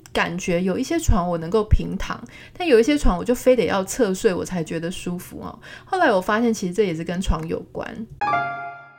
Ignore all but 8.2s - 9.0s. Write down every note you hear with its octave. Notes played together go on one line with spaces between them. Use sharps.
G#5
D6
F5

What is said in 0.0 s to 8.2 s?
感觉有一些床我能够平躺，但有一些床我就非得要侧睡，我才觉得舒服哦。后来我发现，其实这也是跟床有关。